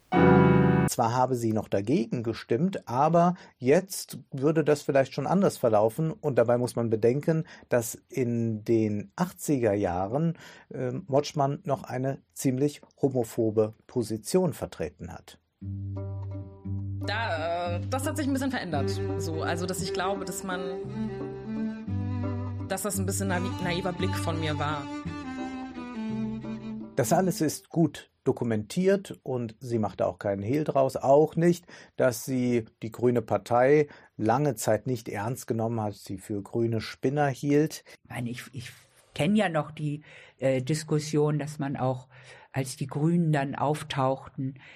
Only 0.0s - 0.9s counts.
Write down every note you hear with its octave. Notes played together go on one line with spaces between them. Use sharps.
F2 C#3 E3 G3 F#4 F#5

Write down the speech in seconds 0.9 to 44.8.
Zwar habe sie noch dagegen gestimmt, aber jetzt würde das vielleicht schon anders verlaufen. Und dabei muss man bedenken, dass in den 80er Jahren äh, Motschmann noch eine ziemlich homophobe Position vertreten hat. Da, das hat sich ein bisschen verändert. So, also, dass ich glaube, dass man, dass das ein bisschen naiver Blick von mir war. Das alles ist gut dokumentiert und sie machte auch keinen Hehl draus, auch nicht, dass sie die Grüne Partei lange Zeit nicht ernst genommen hat, sie für grüne Spinner hielt. Ich meine, ich, ich kenne ja noch die äh, Diskussion, dass man auch, als die Grünen dann auftauchten,